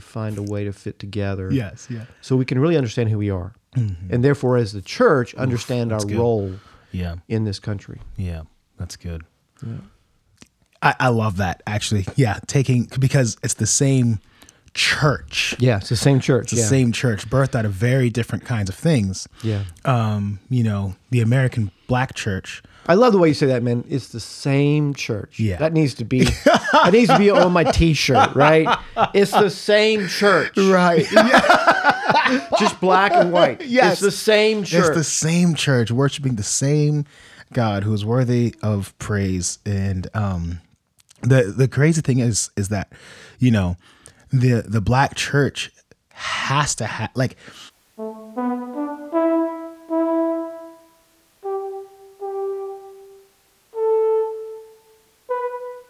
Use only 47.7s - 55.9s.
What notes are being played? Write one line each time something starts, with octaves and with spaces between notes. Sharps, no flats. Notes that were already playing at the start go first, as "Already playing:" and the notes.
A3
B3
D4
E4
E4
G4
G4
A4
B4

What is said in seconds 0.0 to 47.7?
find a way to fit together Yes. Yeah. so we can really understand who we are and therefore as the church understand our good. role Yeah. in this country Yeah, that's good. I, I love that actually. Yeah, taking because it's the same church. yeah it's the same church It's the yeah. same church, birthed out of very different kinds of things. yeah Um, you know, the American black church. i love the way you say that man it's the same church Yeah. that needs to be that needs to be on my t-shirt right it's the same church Right. just black and white Yes. it's the same church It's the same church worshiping the same God who is worthy of praise. And um, the the crazy thing is is that you know the the black church has to have like